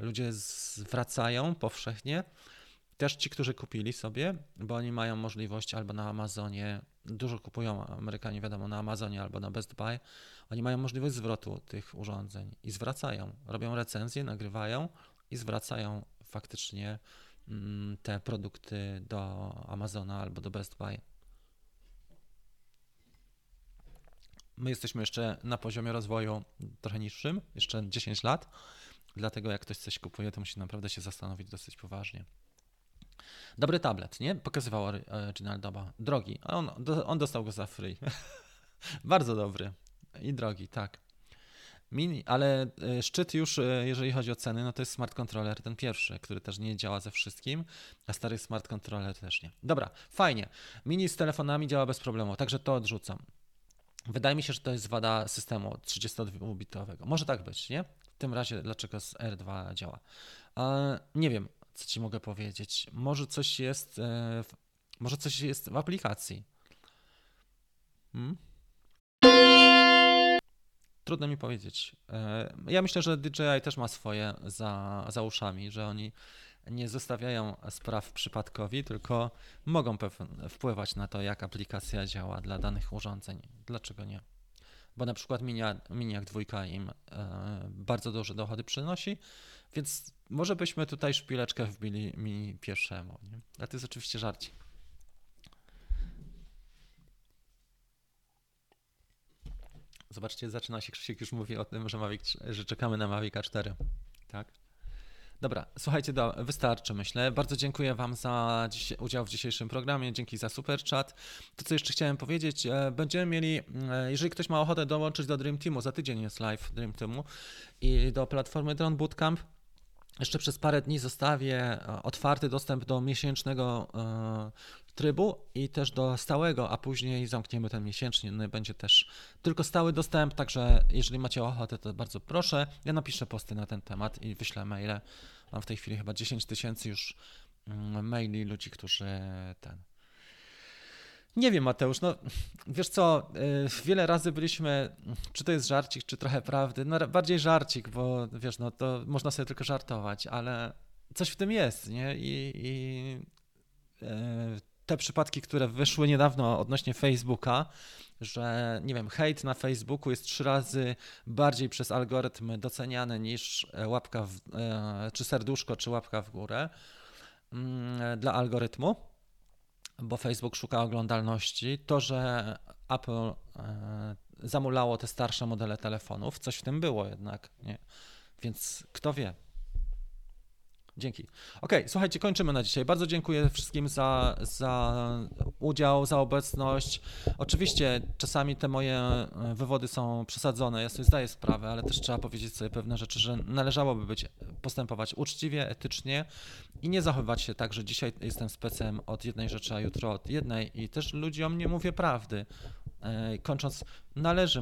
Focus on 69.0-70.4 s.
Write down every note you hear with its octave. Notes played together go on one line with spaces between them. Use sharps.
C4 F4 B4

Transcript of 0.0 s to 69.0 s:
Ludzie zwracają powszechnie też ci, którzy kupili sobie, bo oni mają możliwość albo na Amazonie, dużo kupują Amerykanie, wiadomo, na Amazonie albo na Best Buy, oni mają możliwość zwrotu tych urządzeń i zwracają. Robią recenzje, nagrywają i zwracają faktycznie mm, te produkty do Amazona albo do Best Buy. My jesteśmy jeszcze na poziomie rozwoju trochę niższym, jeszcze 10 lat, dlatego jak ktoś coś kupuje, to musi naprawdę się zastanowić dosyć poważnie. Dobry tablet, nie? Pokazywał Original Doba. Drogi, a on, on dostał go za free. Bardzo dobry i drogi, tak. Mini, ale e, szczyt już, e, jeżeli chodzi o ceny, no to jest smart controller ten pierwszy, który też nie działa ze wszystkim, a stary smart controller też nie. Dobra, fajnie. Mini z telefonami działa bez problemu, także to odrzucam. Wydaje mi się, że to jest wada systemu 32-bitowego. Może tak być, nie? W tym razie, dlaczego z R2 działa? nie wiem, co ci mogę powiedzieć. Może coś jest, e, w, może coś jest w aplikacji. Hmm?